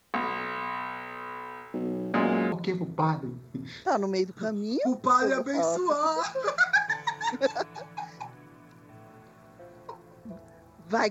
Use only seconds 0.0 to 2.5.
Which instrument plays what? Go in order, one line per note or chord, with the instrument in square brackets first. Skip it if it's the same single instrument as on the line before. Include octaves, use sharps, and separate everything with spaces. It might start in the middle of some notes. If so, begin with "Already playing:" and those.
[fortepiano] B1
[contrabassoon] B1
[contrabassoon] F#2 [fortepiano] A#2 G#3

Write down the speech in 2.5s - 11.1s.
o quê pro padre? Tá no meio do caminho. O padre abençoar. Vai